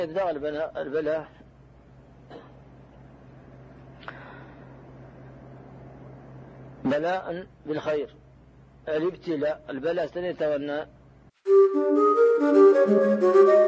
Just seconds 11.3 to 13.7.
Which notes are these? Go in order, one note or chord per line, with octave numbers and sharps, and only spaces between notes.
G4
D4
G#4
A#4
D4
G4
C#5
G#3
C#5
F#4
G4
D#5